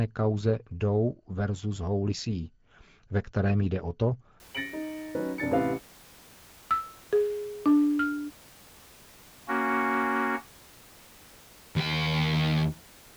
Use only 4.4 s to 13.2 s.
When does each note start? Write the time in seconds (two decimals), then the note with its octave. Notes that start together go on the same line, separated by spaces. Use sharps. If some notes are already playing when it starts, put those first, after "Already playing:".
4.55 A6 A#6 C#7 D7 F#7
4.73 D#4
5.15 F#3 C#4 D#4 B4
5.38 F1 D4 A6 C#7
5.51 A1 C3 E4 B4 F5
6.71 E6
7.13 G#4
7.66 D4
7.99 F6
9.48 A#3 C#4 F#4
11.76 D#2 G5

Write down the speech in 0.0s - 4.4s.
kauze Doe versus Holy See, ve kterém jde o to,